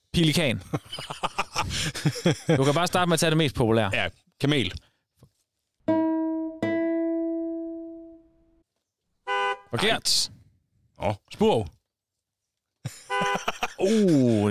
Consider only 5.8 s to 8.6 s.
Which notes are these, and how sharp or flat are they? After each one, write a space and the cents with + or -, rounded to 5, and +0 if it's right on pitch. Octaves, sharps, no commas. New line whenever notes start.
E4 -45
E4 +5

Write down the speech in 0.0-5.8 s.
pelikan. du kan bare starte med at tage det mest populære. Ja, kamel.